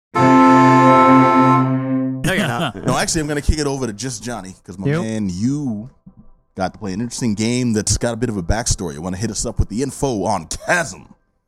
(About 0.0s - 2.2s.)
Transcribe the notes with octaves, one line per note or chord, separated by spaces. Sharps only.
C3 F4 A4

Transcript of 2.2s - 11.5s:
No, you're not. No, actually, I'm going to kick it over to just Johnny because my Yep. man, you got to play an interesting game that's got a bit of a backstory. You want to hit us up with the info on Chasm?